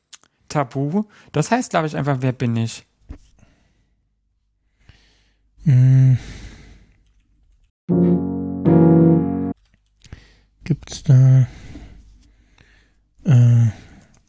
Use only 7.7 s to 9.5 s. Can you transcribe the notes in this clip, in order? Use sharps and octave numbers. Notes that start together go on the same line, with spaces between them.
F#2 C#3 F3 F#3 A#3
F#2 C#3 E3 F#3 A#3